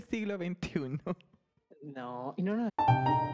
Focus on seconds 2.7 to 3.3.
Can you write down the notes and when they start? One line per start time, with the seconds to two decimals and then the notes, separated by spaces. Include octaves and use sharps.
2.78 A5
2.88 C3 G5
3.06 D4 A#5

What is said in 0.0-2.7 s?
siglo XXI. No, y no nos